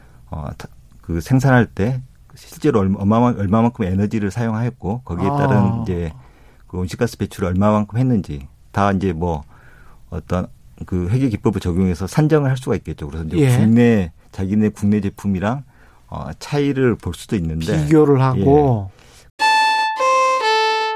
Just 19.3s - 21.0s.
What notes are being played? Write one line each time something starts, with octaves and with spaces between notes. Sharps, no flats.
A5
C5
A4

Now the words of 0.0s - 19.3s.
어 그 생산할 때 실제로 얼마 얼마만큼 에너지를 사용하였고 거기에 따른 아. 이제 그 온실가스 배출을 얼마만큼 했는지 다 이제 뭐 어떤 그 회계 기법을 적용해서 산정을 할 수가 있겠죠. 그래서 이제 예. 국내 자기네 국내 제품이랑 어 차이를 볼 수도 있는데 비교를 하고 예.